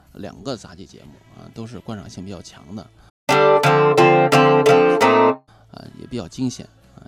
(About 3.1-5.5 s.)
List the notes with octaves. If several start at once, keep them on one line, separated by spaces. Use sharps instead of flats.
D3 G3 D4
D3 F3 C4
D3 F3 C4
D3 F3 C4
D3 F3 C4
A#2 A3 C4 D#4